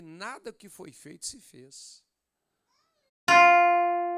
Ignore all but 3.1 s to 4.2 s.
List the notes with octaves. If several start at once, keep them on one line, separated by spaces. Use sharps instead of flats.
F4